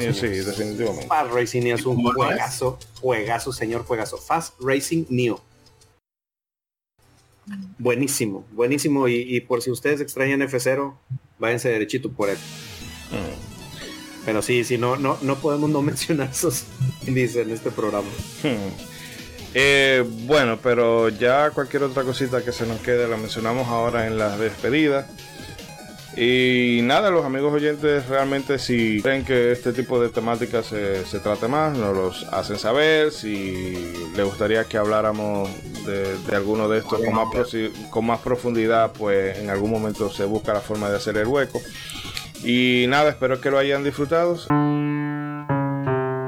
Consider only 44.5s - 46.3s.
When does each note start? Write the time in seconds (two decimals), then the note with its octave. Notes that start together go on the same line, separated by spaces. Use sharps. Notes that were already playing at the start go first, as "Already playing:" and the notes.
Already playing: D3
45.49 C#3
45.87 C3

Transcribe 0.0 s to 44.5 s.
Sí, señores. definitivamente. Fast Racing Neo es un juegazo, juegazo, señor juegazo. Fast Racing Neo. Buenísimo, buenísimo. Y, y por si ustedes extrañan F0, váyanse derechito por él. Mm. Pero sí, sí, no, no, no podemos no mencionar esos indies en este programa. Hmm. Eh, bueno, pero ya cualquier otra cosita que se nos quede la mencionamos ahora en las despedidas. Y nada, los amigos oyentes realmente si creen que este tipo de temáticas se, se trate más, nos los hacen saber. Si les gustaría que habláramos de, alguno de estos con más, con más profundidad, pues en algún momento se busca la forma de hacer el hueco. Y nada, espero que lo hayan disfrutado.